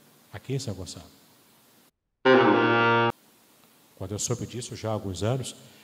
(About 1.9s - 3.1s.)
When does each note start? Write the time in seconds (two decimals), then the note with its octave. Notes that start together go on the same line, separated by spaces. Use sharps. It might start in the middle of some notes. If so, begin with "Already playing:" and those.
2.25 C3
2.35 A#2
2.45 G#2
2.54 A#2